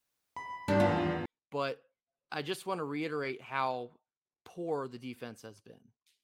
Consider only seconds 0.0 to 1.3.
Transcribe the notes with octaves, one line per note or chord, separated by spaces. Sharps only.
B5
D#3 G3 D4
E2 B3 F4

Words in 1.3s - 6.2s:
But I just want to reiterate how poor the defense has been.